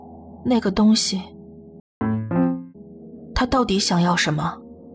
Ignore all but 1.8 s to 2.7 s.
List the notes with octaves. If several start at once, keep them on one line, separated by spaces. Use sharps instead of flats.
A2
F3 C4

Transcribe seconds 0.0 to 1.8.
那个东西，